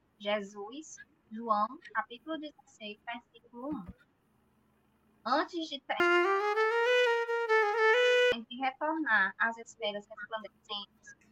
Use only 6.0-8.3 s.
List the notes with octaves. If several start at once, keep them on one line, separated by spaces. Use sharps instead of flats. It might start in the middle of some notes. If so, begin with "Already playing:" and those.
Already playing: F4
G4
G#4
A4
A#4
B4
A#4
A#4
A4
G#4
A#4
A4
B4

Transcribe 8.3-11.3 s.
de retornar às esferas resplandecentes,